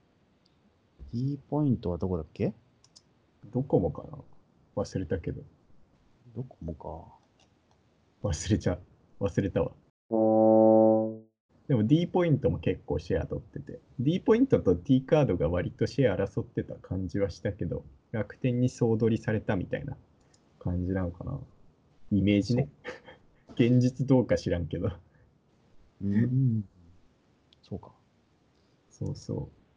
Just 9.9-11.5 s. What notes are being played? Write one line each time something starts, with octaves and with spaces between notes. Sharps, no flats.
A2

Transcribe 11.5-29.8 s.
でも D ポイントも結構シェア取ってて。D ポイントと T カードが割とシェア争ってた感じはしたけど、楽天に総取りされたみたいな 感じなのかな。イメージね。現実どうか知らんけど。うーん。そうか。そうそ